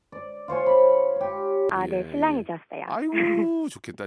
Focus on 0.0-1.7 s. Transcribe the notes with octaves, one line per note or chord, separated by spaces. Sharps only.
D5
F4 C5 C#5 G#5
B5
G4 C#5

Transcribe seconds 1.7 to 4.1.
아, 예. 네, 신랑이 졌어요. 아이고 좋겠다